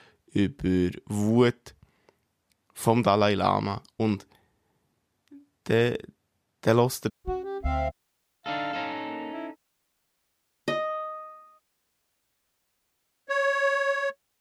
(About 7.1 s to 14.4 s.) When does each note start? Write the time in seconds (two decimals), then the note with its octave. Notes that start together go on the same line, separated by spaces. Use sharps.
7.27 C#4 F#4
7.44 G4
7.64 D2 C4 E5 F5
8.46 D4 D#4 A4 F5
8.73 C#4 D#4 A4
9.01 A#3
9.33 E4
10.68 D#5
13.29 C#5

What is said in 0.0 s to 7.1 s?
über Wut vom Dalai Lama. Und der, der lässt er